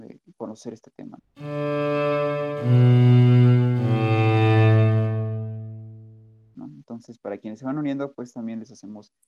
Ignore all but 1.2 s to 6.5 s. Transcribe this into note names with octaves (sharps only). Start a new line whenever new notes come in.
D3
B2
A2